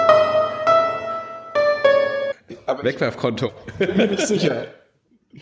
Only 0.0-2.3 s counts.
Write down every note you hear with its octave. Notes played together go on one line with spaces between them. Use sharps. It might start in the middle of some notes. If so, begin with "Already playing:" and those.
Already playing: E5
D#5
E5
D5
C#5